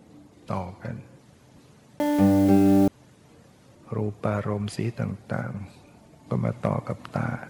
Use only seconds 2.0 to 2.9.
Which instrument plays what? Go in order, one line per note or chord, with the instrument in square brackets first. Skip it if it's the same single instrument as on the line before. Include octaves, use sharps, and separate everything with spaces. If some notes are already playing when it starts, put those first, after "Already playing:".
Already playing: [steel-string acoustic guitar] D4
G2
G3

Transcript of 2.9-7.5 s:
รูปารมณ์สีต่างๆ ก็มาต่อกับตา